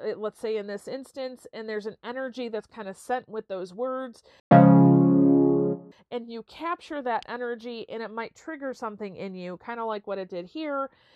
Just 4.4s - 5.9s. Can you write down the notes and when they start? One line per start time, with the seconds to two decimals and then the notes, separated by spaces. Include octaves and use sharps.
4.51 C#3 F3 G#3 C#4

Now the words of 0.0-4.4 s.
let's say in this instance, and there's an energy that's kind of sent with those words,